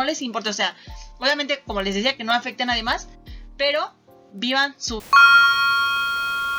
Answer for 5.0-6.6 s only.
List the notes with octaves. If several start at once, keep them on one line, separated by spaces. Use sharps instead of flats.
C#6 F6